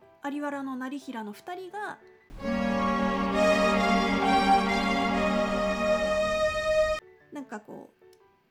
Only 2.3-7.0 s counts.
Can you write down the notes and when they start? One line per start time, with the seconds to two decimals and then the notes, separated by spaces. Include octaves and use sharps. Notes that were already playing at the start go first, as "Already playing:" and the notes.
2.42 G3 A#3 C#4 C#5
3.33 D#5
3.77 F5
4.23 G5
4.68 F5
5.14 D#5